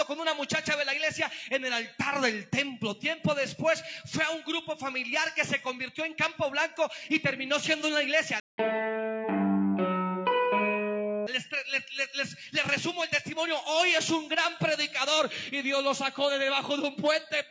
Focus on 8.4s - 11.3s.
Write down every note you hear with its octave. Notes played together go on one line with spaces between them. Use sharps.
A3
G2
F#3
B4
G#3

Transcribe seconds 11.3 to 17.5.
Les, les, resumo el testimonio. Hoy es un gran predicador y Dios lo sacó de debajo de un puente.